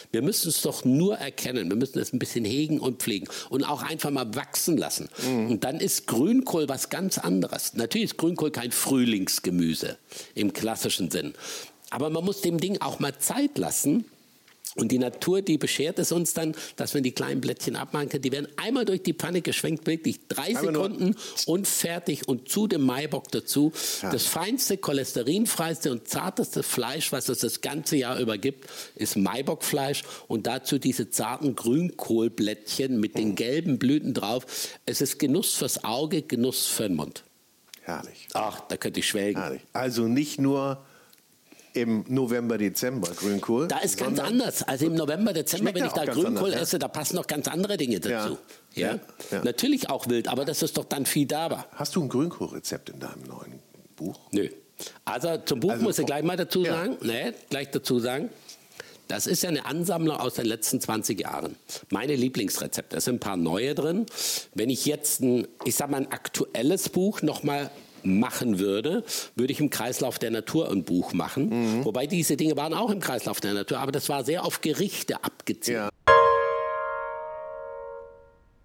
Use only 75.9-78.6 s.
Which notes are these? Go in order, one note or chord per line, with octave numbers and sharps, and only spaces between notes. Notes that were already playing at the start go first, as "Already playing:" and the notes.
A#4 C#5 D#5 C6 F6 G#6